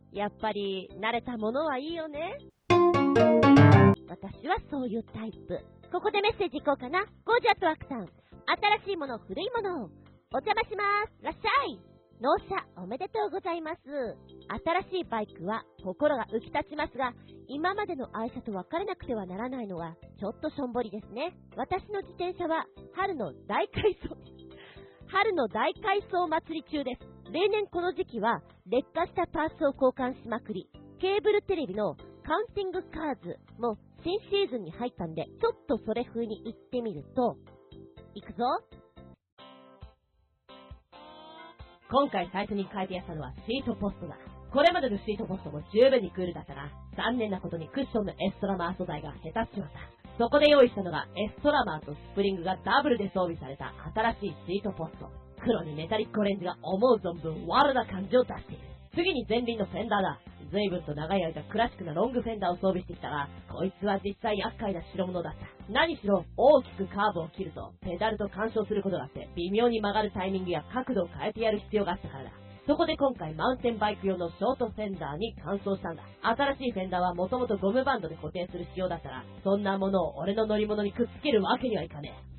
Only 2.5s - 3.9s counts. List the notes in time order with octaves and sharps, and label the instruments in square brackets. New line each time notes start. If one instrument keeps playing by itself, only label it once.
[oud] F4
C#4
A#3 D#4
C#4
G#2 D3 E3
E2 G2 C3